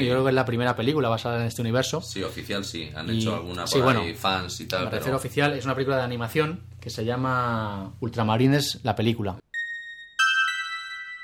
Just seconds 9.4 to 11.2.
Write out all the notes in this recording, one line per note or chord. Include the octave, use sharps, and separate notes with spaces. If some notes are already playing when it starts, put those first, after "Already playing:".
A#6
E6 F#6 G6
B6